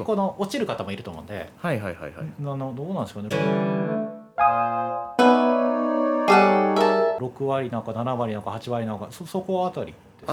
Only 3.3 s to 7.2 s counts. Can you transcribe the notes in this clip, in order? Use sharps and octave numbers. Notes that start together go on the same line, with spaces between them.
D3 E3 G3 C#4
A3
A#2 C5 F5 G#5 D#6
B3 D#4 B4 C#5 D5 E5 G#5
G3 G#4 A4 F#5
G#4 A#4 E5 A5